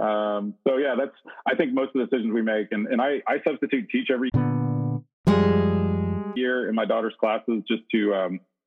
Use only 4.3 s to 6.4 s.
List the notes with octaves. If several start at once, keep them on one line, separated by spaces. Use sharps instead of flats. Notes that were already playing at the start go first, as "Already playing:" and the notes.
A#2 D3 B3
F#2 F3 G3 G#3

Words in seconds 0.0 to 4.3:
Um, so yeah, that's I think most of the decisions we make, and, and I, I substitute teach every